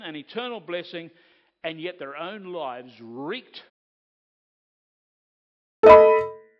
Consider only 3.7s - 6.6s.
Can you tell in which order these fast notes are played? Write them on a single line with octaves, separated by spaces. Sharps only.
A4 D#5 B5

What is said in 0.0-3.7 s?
and eternal blessing, and yet their own lives reeked